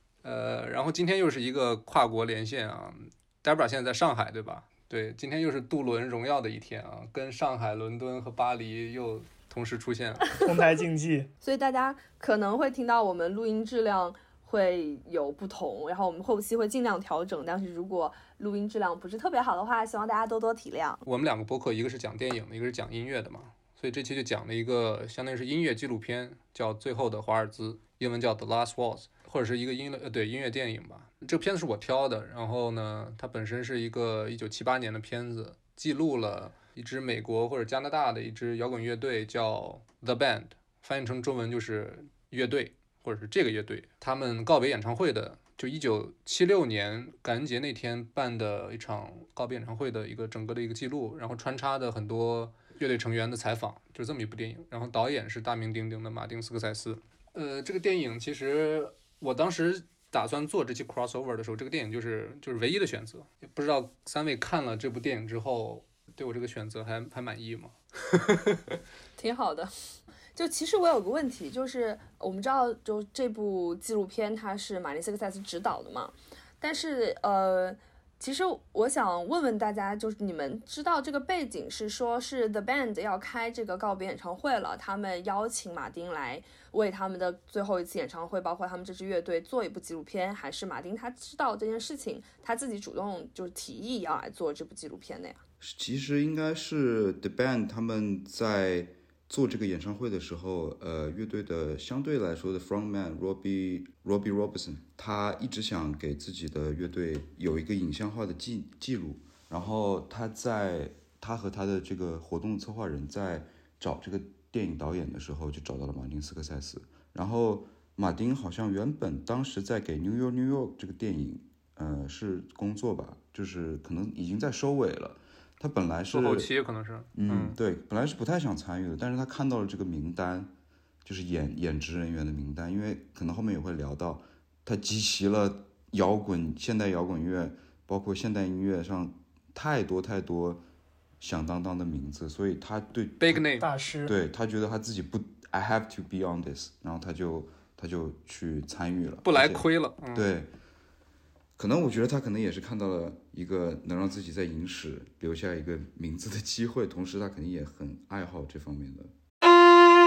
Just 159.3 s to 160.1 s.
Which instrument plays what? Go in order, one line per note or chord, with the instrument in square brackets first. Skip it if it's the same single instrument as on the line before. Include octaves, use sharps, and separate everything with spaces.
[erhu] F4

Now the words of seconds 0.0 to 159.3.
呃，然后今天又是一个跨国连线啊，Debra 现在在上海对吧？对，今天又是渡轮荣耀的一天啊，跟上海、伦敦和巴黎又同时出现了， 同台竞技，所以大家可能会听到我们录音质量。会有不同，然后我们后期会尽量调整。但是如果录音质量不是特别好的话，希望大家多多体谅。我们两个播客，一个是讲电影的，一个是讲音乐的嘛，所以这期就讲了一个相当于是音乐纪录片，叫《最后的华尔兹》，英文叫《The Last Waltz》，或者是一个音乐呃对音乐电影吧。这个片子是我挑的，然后呢，它本身是一个一九七八年的片子，记录了一支美国或者加拿大的一支摇滚乐队叫 The Band，翻译成中文就是乐队。或者是这个乐队，他们告别演唱会的，就一九七六年感恩节那天办的一场告别演唱会的一个整个的一个记录，然后穿插的很多乐队成员的采访，就这么一部电影。然后导演是大名鼎鼎的马丁斯科塞斯。呃，这个电影其实 我当时打算做这期 crossover 的时候，这个电影就是就是唯一的选择。不知道三位看了这部电影之后，对我这个选择还还满意吗？挺好的。就其实我有个问题，就是我们知道，就这部纪录片它是马丁斯科塞斯执导的嘛，但是呃，其实 我想问问大家，就是你们知道这个背景是说，是 The Band 要开这个告别演唱会了，他们邀请马丁来为他们的最后一次演唱会，包括他们这支乐队做一部纪录片，还是马丁他知道这件事情，他自己主动就是提议要来做这部纪录片的呀？其实应该是 The Band 他们在。做这个演唱会的时候，呃，乐队的相对来说的 frontman Robbie Robbie Robertson，他一直想给自己的乐队有一个影像化的记记录。然后他在他和他的这个活动策划人在找这个电影导演的时候，就找到了马丁斯科塞斯。然后 马丁好像原本当时在给 New York New York 这个电影，呃，是工作吧，就是可能已经在收尾了。他本来是后期可能是，嗯，对，本来是不太想参与的，但是他看到了这个名单，就是演演职人员的名单，因为可能后面也会聊到，他集齐了摇滚、现代摇滚乐，包括现代音乐上太多太多 响当当的名字，所以他对 big name 大师，对他觉得他自己不，I have to be on this，然后他就 他就去参与了，不来亏了，对。可能我觉得他可能也是看到了一个能让自己在影史留下一个名字的机会，同时他肯定也很爱好这方面的。